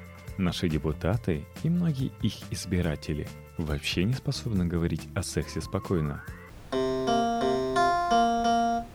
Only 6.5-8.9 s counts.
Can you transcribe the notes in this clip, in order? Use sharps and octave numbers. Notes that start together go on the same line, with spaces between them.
C3
A#3
C3
F4
A#3
A#3